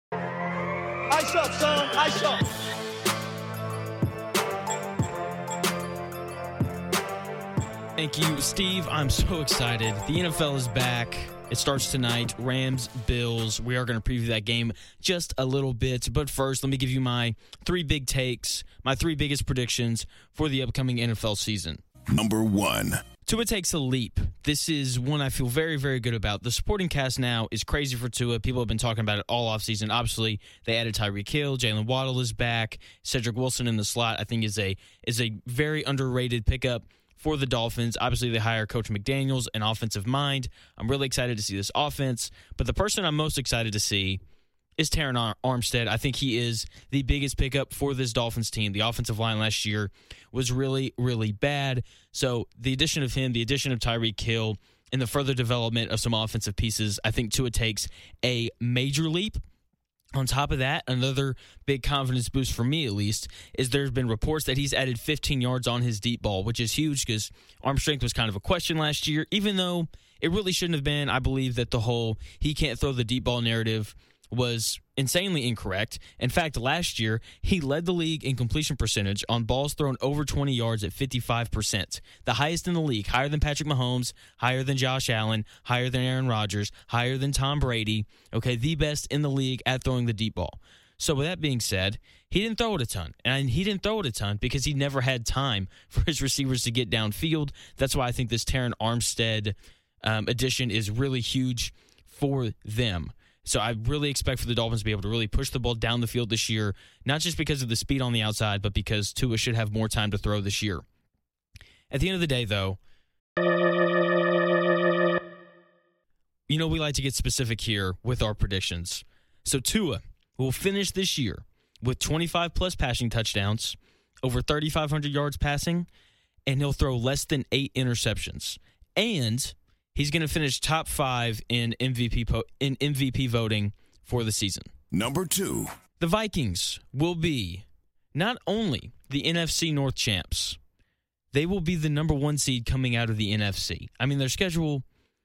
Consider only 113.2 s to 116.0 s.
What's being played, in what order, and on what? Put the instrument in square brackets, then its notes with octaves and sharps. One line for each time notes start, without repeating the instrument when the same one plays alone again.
[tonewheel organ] F3 D5 D#5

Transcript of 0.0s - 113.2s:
Ice up, son. Ice up. Thank you, Steve. I'm so excited. The NFL is back. It starts tonight. Rams, Bills. We are going to preview that game just a little bit. But first, let me give you my three big takes, my three biggest predictions for the upcoming NFL season. Number one. Tua takes a leap. This is one I feel very, very good about. The supporting cast now is crazy for Tua. People have been talking about it all offseason. Obviously, they added Tyreek Hill. Jaylen Waddle is back. Cedrick Wilson in the slot, I think, is a is a very underrated pickup for the Dolphins. Obviously, they hire Coach McDaniels, an offensive mind. I'm really excited to see this offense. But the person I'm most excited to see is Terron Armstead. I think he is the biggest pickup for this Dolphins team. The offensive line last year was really, really bad. So the addition of him, the addition of Tyreek Hill, and the further development of some offensive pieces, I think Tua takes a major leap. On top of that, another big confidence boost for me, at least, is there's been reports that he's added 15 yards on his deep ball, which is huge because arm strength was kind of a question last year, even though it really shouldn't have been. I believe that the whole he can't throw the deep ball narrative was insanely incorrect. In fact, last year, he led the league in completion percentage on balls thrown over 20 yards at 55%, the highest in the league, higher than Patrick Mahomes, higher than Josh Allen, higher than Aaron Rodgers, higher than Tom Brady. Okay, the best in the league at throwing the deep ball. So, with that being said, he didn't throw it a ton. And he didn't throw it a ton because he never had time for his receivers to get downfield. That's why I think this Terron Armstead um, addition is really huge for them. So I really expect for the Dolphins to be able to really push the ball down the field this year, not just because of the speed on the outside, but because Tua should have more time to throw this year. At the end of the day, though,